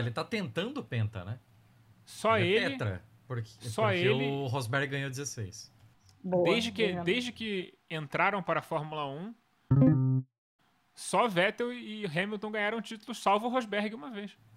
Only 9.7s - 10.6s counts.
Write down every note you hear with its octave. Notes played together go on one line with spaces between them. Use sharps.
C3
C#3
C4
D#3
C3